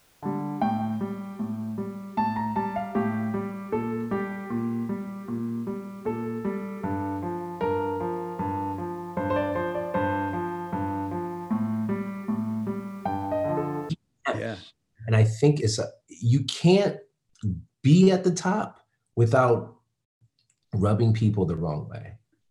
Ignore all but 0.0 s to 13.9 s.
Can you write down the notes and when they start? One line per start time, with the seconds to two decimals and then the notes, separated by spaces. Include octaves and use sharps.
0.23 D3 G3
0.61 A2 G5
1.01 G3
1.39 A2
1.78 G3
2.17 A2 A5
2.36 A#5
2.56 G3 A5
2.76 F5
2.95 A2 G4
3.34 G3
3.72 A#2 A4
4.11 G3 G4
4.50 A#2
4.89 G3
5.28 A#2
5.67 G3
6.05 A#2 A4
6.45 G3
6.83 G2
7.23 F3
7.61 G2 A#4
8.00 F3
8.39 G2
8.78 F3
9.17 G2 C5
9.30 C5
9.36 D5
9.55 F3 C5
9.75 D5
9.94 G2 C5
10.33 F3
10.73 G2
11.11 F3
11.51 A2
11.89 G3
12.28 A2
12.67 G3
13.05 G2 G5
13.31 D#5
13.44 D3 F3
13.57 A4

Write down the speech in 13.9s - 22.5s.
Yeah. yeah. And I think it's a you can't be at the top without rubbing people the wrong way.